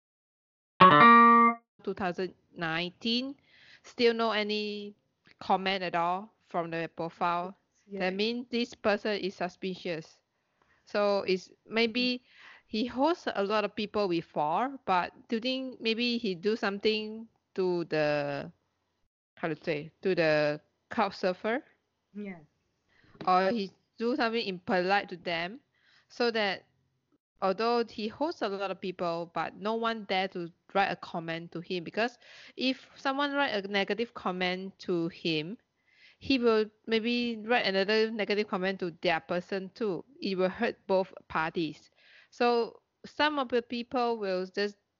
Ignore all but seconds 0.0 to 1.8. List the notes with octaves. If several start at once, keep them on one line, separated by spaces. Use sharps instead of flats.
F#3
D3
A#3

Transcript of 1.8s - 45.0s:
2019, still no any comment at all from the profile. Yeah. That means this person is suspicious. So it's maybe he hosts a lot of people before, but do you think maybe he do something to the how to say to the couch surfer yeah. or he do something impolite to them so that although he hosts a lot of people but no one dare to write a comment to him because if someone write a negative comment to him he will maybe write another negative comment to their person too. It will hurt both parties. So some of the people will just